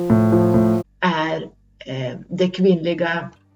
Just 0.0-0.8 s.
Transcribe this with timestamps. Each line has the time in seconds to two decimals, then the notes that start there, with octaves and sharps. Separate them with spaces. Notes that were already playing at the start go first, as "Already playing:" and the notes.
Already playing: F3
0.10 A2
0.32 F3
0.54 A2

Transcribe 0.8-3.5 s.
är eh, det kvinnliga